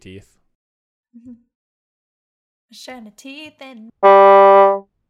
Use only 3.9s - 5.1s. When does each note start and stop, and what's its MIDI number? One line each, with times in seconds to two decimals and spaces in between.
4.03 4.73 55